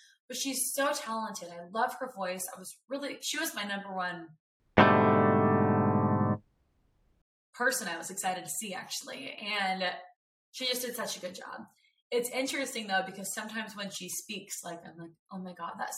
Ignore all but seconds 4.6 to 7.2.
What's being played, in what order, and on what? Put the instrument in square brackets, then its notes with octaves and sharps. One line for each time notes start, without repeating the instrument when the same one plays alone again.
[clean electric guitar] G#2 B2 D3 G3 A3